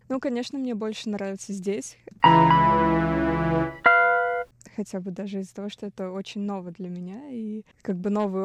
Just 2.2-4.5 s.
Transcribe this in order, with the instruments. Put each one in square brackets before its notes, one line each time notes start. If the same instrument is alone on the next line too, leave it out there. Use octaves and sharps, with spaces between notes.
[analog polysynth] C#2 E3 [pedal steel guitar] A#5 B5
[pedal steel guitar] B5
B4 F5 F6